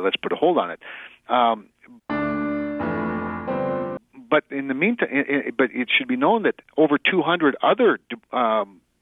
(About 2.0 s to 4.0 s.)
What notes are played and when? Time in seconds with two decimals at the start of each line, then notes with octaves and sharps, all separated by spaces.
2.09 D2 D3 A3 D4
2.79 F1 F2 E3 A3
3.48 G2 D3 F3 B3 C4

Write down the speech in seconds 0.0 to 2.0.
Let's put a hold on it. Um,